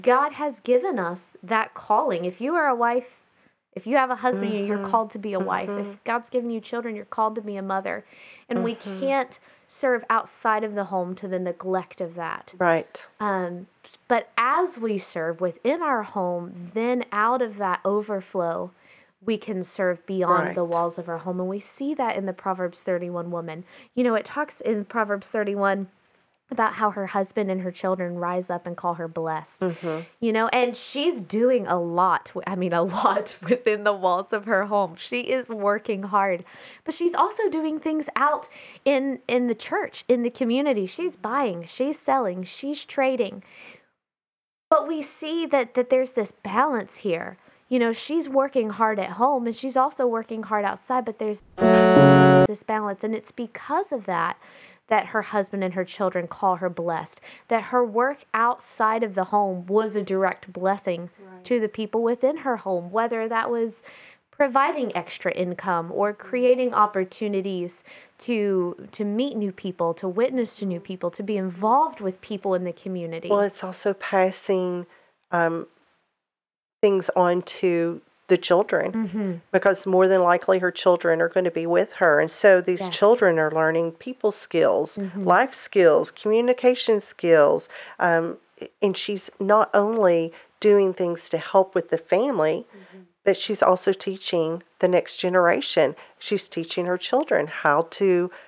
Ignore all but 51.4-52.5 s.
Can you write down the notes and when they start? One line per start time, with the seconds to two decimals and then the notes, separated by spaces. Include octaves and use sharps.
51.61 F#3 A3
51.96 C#3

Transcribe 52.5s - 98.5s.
this balance and it's because of that that her husband and her children call her blessed. That her work outside of the home was a direct blessing to the people within her home, whether that was providing extra income or mm-hmm. creating opportunities to to meet new people, to witness to new people, to be involved with people in the community. Well, it's also passing um, things on to the children Mm-hmm. because more than likely her children are going to be with her. And so these Yes. Mm-hmm. children are learning people skills, life skills, communication skills. Um, and she's not only doing things to help with the family, Mm-hmm. but she's also teaching the next generation. She's teaching her children how to